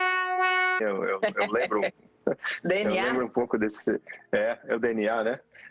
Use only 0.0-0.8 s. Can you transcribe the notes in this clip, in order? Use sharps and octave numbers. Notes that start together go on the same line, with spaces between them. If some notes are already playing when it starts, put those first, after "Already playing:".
Already playing: F#4
F#4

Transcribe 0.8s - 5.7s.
Eu, eu, eu lembro, DNA. eu lembro um pouco desse, é, é o DNA, né?